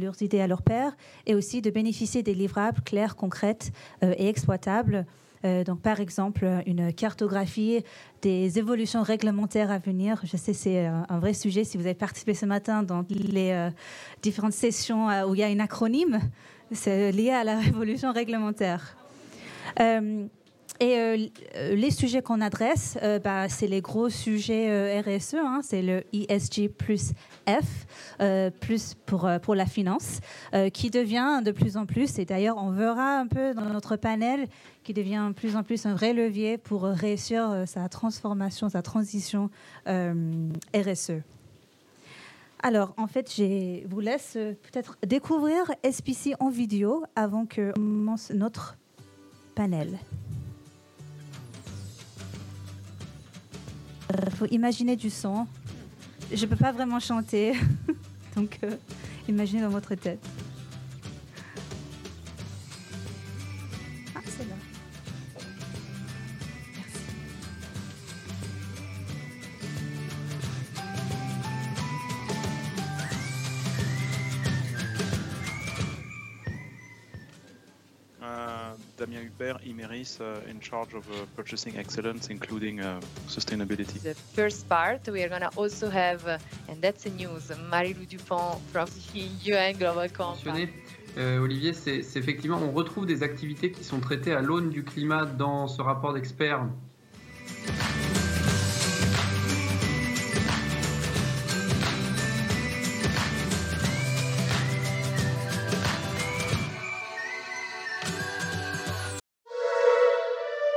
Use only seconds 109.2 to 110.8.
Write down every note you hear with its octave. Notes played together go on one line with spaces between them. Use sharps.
A#4 B4 C#5 E5
D5